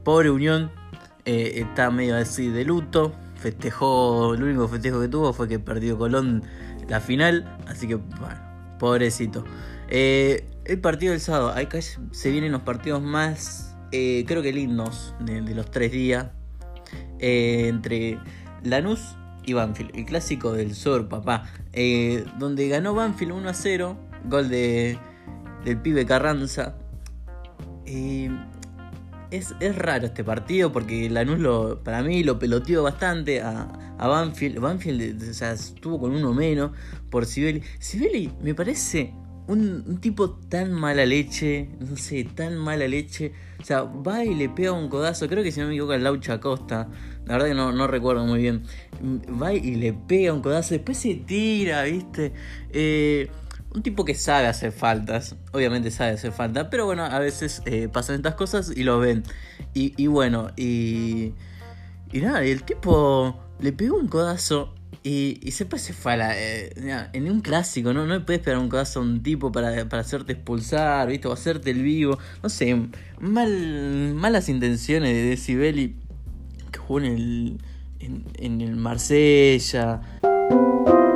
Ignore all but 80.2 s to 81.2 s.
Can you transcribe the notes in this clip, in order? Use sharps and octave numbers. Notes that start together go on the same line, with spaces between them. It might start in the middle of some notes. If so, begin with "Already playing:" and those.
G4 F5
B3 C4 B4
E4 F4 C5 D#5